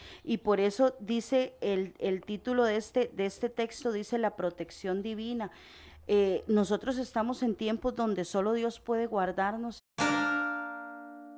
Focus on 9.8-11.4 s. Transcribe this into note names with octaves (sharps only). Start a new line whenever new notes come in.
A#3 D4 A#4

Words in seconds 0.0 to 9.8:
Y por eso dice el, el título de este, de este texto, dice la protección divina. Eh, nosotros estamos en tiempos donde solo Dios puede guardarnos